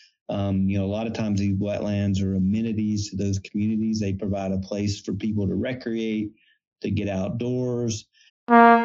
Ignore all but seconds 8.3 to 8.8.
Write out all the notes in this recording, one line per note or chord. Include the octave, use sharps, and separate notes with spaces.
A#3